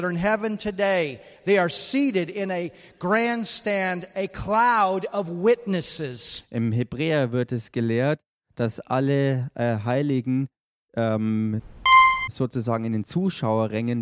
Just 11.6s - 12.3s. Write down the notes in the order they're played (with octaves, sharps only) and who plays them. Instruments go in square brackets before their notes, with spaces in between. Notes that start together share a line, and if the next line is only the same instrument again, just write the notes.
[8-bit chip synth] C6